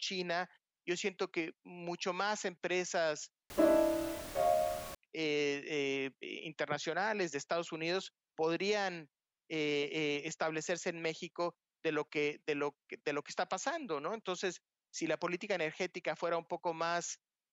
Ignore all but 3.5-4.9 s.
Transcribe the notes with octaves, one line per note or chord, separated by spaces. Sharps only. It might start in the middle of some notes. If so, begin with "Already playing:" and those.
D4 E4 D#5 E5
C#5 D#5 F5